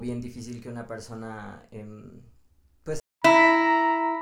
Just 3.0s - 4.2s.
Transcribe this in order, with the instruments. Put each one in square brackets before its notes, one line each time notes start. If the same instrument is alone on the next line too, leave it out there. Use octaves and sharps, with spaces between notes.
[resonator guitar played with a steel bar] E4 [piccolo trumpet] A#5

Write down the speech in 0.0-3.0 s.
bien difícil que una persona em, pues